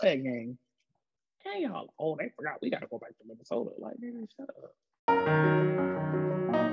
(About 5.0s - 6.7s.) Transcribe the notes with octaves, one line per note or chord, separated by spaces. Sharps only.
F#2 A#4
D#3
F#3
F#3
F#2
D#3
F#3
F#3
A#2
D#4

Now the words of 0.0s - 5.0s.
that game. And y'all, oh, they forgot. We got to go back to Minnesota. Like, nigga, shut up.